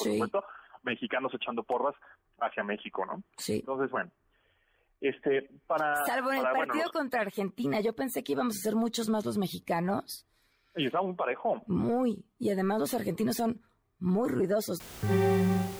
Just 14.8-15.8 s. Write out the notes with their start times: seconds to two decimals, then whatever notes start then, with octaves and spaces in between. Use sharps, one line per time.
15.03 G#2 F#3 G4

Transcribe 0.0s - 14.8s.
por Sí. supuesto, mexicanos echando porras hacia México, ¿no? Sí. Entonces, bueno, este, para... Salvo en el bueno, partido los- contra Argentina. Yo pensé que íbamos a ser muchos más los mexicanos. y estaba muy parejo. Muy. Y además los argentinos son muy ruidosos.